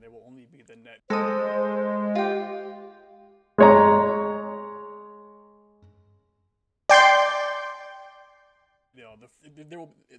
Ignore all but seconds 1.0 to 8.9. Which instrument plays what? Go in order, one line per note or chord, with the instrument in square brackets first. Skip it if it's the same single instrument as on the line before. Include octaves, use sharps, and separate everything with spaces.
[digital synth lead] G#3 [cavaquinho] A4 D#6 [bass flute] C5
[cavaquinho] F4 G5 [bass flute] G4
[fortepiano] G#3 C#5 A#5
[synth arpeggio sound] D5 G5 C6 G6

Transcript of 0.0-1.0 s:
There will only be the net.